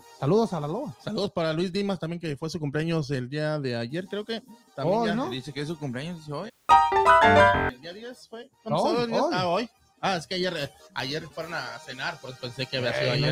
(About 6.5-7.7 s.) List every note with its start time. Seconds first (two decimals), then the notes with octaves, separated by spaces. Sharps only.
6.69 G5 A#5 D#6
6.92 G4 A5
7.05 E5 B5 D#6 E6 F#6
7.21 G2 A3 F5 A5 G#6
7.36 D5 F5 B5 G6
7.54 F1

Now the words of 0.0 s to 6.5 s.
Saludos a la loba. Saludos para Luis Dimas también, que fue su cumpleaños el día de ayer, creo que. También Hoy, ya- ¿no? Dice que es su cumpleaños hoy.